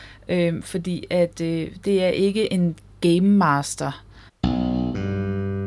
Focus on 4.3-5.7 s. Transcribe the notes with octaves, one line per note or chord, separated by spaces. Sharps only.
B1
G2